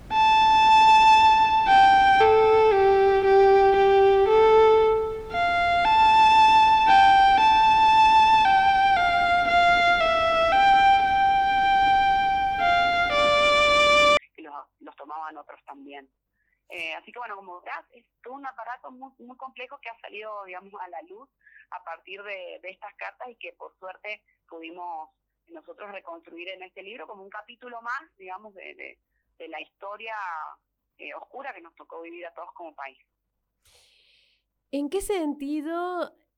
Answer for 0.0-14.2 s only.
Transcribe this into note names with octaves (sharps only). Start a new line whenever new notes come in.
A5
G5
A4
G4
G4
G4
A4
F5
A5
G5
A5
G5
F5
F5
E5
G5
G5
F5
D5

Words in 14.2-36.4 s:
y los, los tomaban otros también. Eh, así que bueno, como verás, es todo un aparato muy, muy complejo que ha salido, digamos, a la luz a partir de, estas cartas y que por suerte pudimos nosotros reconstruir en este libro como un capítulo más, digamos, de, de, la historia eh, oscura que nos tocó vivir a todos como país. ¿En qué sentido